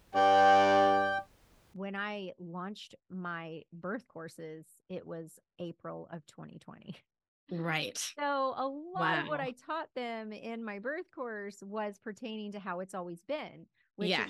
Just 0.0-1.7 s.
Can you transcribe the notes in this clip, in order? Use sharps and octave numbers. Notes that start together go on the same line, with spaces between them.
G2 D5 G5